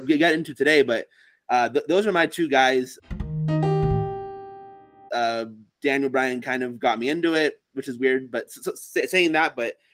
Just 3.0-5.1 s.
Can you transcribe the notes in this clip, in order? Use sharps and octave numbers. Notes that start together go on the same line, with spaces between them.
F3
D#3
D#4
G4
A#2
A2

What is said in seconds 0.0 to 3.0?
get into today, but uh, th- those are my two guys.